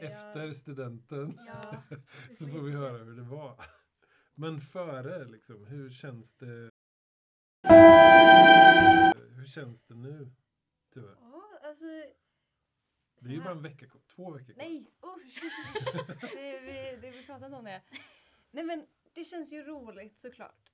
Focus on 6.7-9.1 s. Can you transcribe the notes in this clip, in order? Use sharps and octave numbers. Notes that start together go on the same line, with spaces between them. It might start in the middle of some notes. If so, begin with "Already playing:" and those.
E4 G5